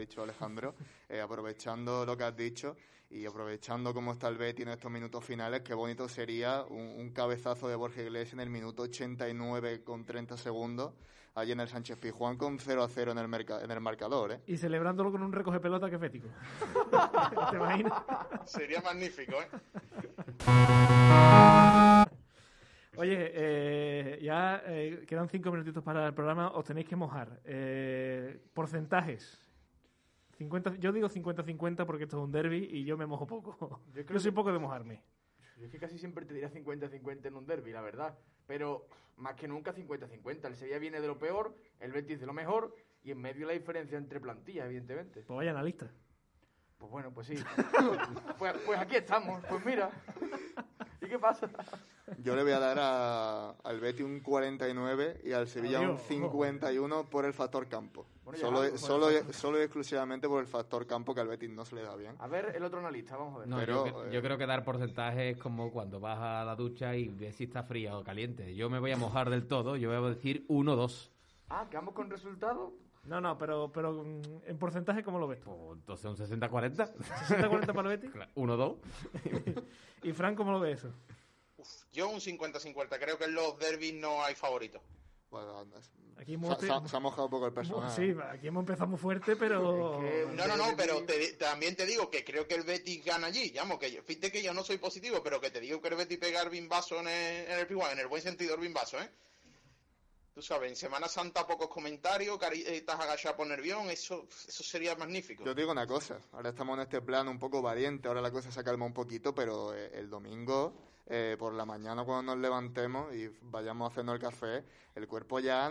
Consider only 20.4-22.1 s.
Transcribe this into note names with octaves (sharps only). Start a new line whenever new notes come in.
B2
B2
B2
D#3
G#3
G#3
G#3